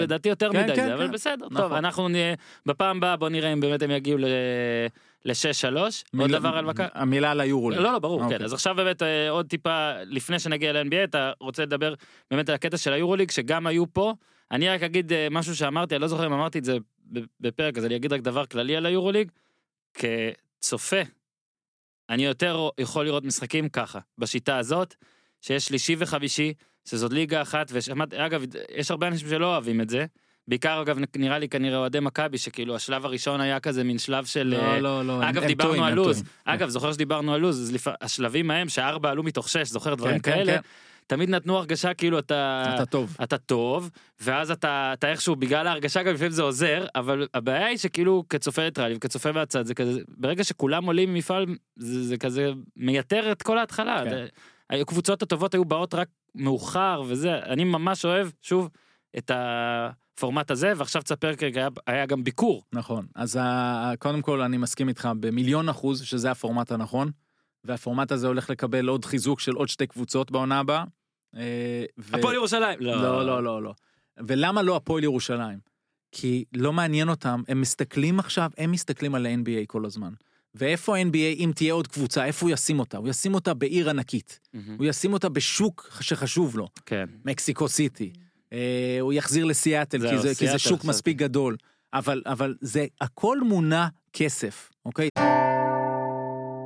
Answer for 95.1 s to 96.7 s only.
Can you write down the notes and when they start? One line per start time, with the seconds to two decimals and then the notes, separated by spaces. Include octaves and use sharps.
95.16 C3 D4